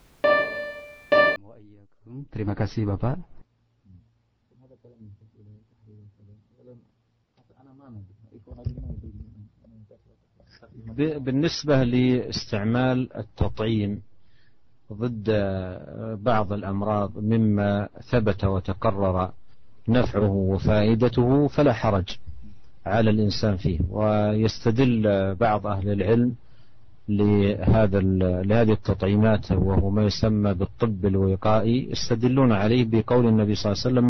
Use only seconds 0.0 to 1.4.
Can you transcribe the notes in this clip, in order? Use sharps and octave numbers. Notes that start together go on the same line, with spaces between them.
D5
D5